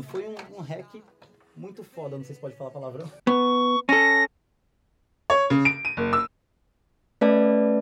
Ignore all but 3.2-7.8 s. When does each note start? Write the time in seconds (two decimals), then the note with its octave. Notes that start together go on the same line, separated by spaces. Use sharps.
3.27 B3 C#6
3.89 C#4 A4 A#6
5.30 C#5
5.50 C#3
5.65 D7
5.85 D#7
5.97 F#1
6.13 E6
7.21 A3 C#4 B4 D5 E5 A5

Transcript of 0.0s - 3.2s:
Foi um, um hack muito foda, não sei se pode falar palavrão.